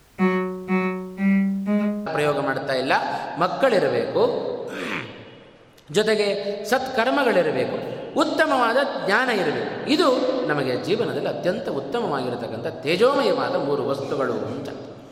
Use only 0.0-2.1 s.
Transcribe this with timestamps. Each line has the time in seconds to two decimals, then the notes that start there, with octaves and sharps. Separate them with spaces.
0.19 F#3
0.69 F#3
1.18 G3
1.67 G#3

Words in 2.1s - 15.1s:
ಪ್ರಯೋಗ ಮಾಡ್ತಾ ಇಲ್ಲ. ಮಕ್ಕಳಿರಬೇಕು. ಜೊತೆಗೆ ಸತ್ಕರ್ಮಗಳಿರಬೇಕು. ಉತ್ತಮವಾದ ಜ್ಞಾನ ಇರಬೇಕು. ಇದು ನಮಗೆ ಜೀವನದಲ್ಲಿ ಅತ್ಯಂತ ಉತ್ತಮವಾಗಿರತಕ್ಕಂಥ ತೇಜೋಮಯವಾದ ಮೂರು ವಸ್ತುಗಳು ಅಂತ.